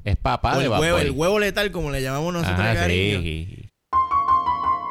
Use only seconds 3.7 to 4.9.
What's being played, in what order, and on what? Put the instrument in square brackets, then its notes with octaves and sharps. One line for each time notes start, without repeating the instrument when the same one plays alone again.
[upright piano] C6
C#6
C6
B5
C6